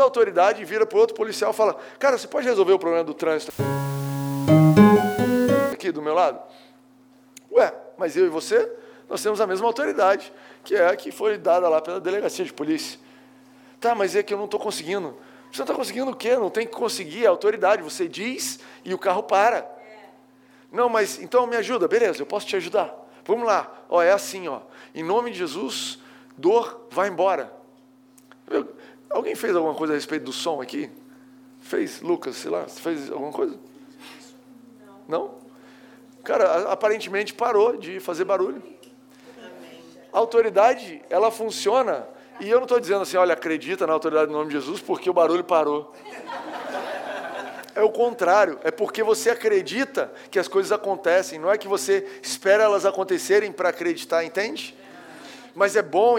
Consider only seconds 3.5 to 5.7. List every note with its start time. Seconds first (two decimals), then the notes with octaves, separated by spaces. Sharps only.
3.59 C#3
4.48 D#3
4.77 G#3
4.96 F#5
5.18 B3
5.48 C#4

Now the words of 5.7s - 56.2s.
aqui do meu lado? Ué, mas eu e você, nós temos a mesma autoridade, que é a que foi dada lá pela delegacia de polícia. Tá, mas é que eu não estou conseguindo. Você não está conseguindo o quê? Não tem que conseguir a autoridade. Você diz e o carro para. Não, mas então me ajuda. Beleza, eu posso te ajudar. Vamos lá. Ó, é assim, ó. Em nome de Jesus, dor, vai embora. Eu, alguém fez alguma coisa a respeito do som aqui? Fez, Lucas, sei lá, fez alguma coisa? Não? Cara, aparentemente parou de fazer barulho. A autoridade, ela funciona e eu não estou dizendo assim, olha, acredita na autoridade do nome de Jesus porque o barulho parou. É o contrário, é porque você acredita que as coisas acontecem, não é que você espera elas acontecerem para acreditar, entende? Mas é bom